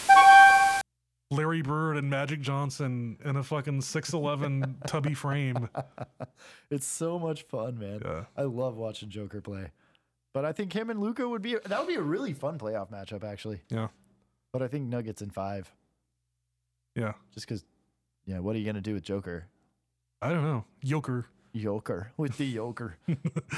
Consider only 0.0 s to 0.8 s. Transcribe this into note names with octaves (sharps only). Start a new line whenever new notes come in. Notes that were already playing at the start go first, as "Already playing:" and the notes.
G5
C#6
G5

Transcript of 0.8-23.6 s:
Larry Bird and Magic Johnson in a fucking 6'11 tubby frame. It's so much fun, man. Yeah. I love watching Joker play. But I think him and Luka would be that would be a really fun playoff matchup, actually. Yeah. But I think Nuggets in five, Yeah. just because. Yeah, what are you gonna do with Joker? I don't know. Joker. Joker with the Joker.